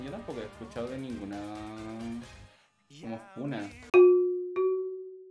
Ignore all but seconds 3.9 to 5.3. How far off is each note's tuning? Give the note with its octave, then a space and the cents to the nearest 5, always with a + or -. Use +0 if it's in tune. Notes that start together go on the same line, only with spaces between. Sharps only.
F#4 -45
F#4 +25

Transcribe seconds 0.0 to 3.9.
Yo tampoco he escuchado de ninguna como funa.